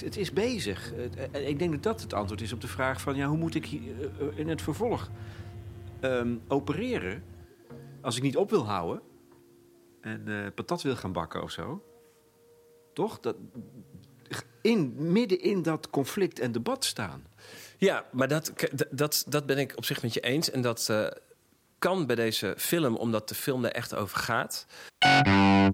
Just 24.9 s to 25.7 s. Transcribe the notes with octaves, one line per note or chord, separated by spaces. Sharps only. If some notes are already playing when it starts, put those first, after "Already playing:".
C#3 F#5
G2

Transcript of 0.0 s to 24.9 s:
Het is bezig. Het- En ik denk dat dat het antwoord is op de vraag van... Ja, hoe moet ik hier, eh, in het vervolg ehm, opereren... als ik niet op wil houden... en eh, patat wil gaan bakken of zo... Toch? Dat, in, midden in dat conflict en debat staan. Ja, maar dat, dat, dat ben ik op zich met je eens. En dat eh, kan bij deze film, omdat de film er echt over gaat.